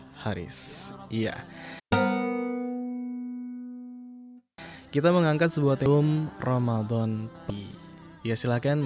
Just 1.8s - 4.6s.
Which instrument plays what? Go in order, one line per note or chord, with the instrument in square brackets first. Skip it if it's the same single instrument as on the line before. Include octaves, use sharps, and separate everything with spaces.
[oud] B3 A#4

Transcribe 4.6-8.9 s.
Kita mengangkat sebuah tema Ramadan Ya silakan.